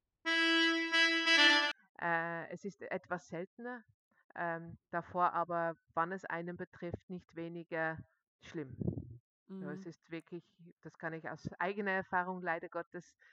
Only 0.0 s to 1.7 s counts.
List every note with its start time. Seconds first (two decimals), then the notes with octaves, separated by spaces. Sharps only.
0.26 E4
0.93 E4
1.26 E4
1.37 D4
1.49 D4